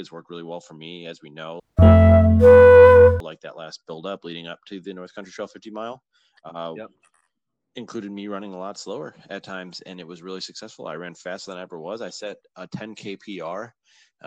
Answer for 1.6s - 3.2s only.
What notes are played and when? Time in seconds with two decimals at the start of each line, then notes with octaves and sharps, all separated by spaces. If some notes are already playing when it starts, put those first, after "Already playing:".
1.79 F2 A3 E5
2.41 B4